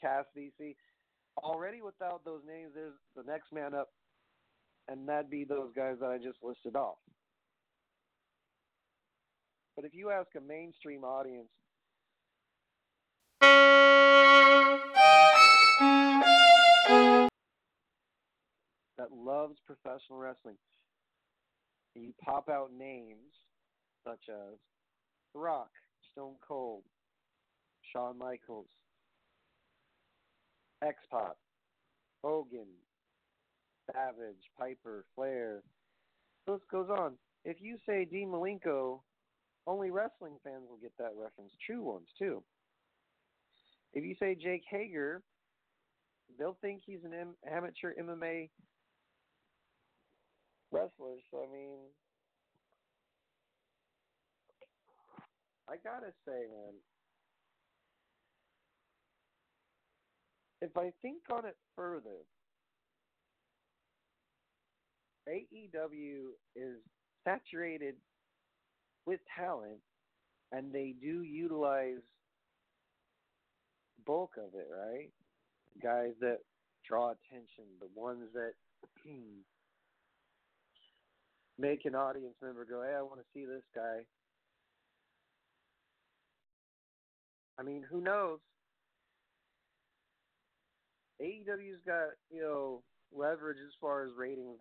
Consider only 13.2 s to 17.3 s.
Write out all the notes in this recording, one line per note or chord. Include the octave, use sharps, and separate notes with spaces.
C#4
D#5 G5
E6 C#7
C#4
F5
B3 G#4